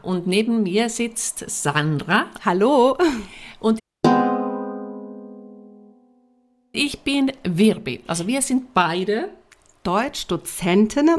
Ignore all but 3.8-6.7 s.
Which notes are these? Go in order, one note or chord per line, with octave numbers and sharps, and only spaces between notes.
G#3 B3 C4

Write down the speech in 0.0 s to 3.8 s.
und neben mir sitzt Sandra. Hallo. Und